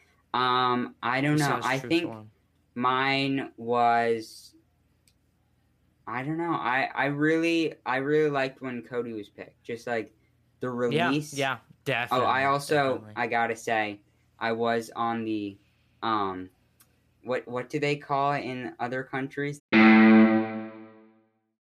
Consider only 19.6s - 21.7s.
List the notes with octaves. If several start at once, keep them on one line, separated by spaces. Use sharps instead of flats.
A2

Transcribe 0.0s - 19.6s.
Um, I don't know. I think. Mine was I don't know. I I really I really liked when Cody was picked. Just like the release. yeah, Oh, definitely. Oh, I also definitely. I gotta say, I was on the um, what what do they call it in other countries?